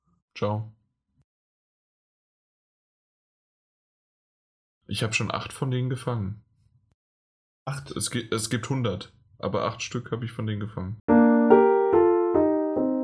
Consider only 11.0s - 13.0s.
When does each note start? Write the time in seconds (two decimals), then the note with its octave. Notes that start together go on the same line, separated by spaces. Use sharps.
11.08 A#3 D4
11.50 G4 A#4
11.93 F4 A4
12.34 D#4 G4
12.76 C4 D#4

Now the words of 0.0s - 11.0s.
Ciao. Ich habe schon acht von denen gefangen. Acht. Es, gibt es gibt 100, aber acht Stück habe ich von denen gefangen.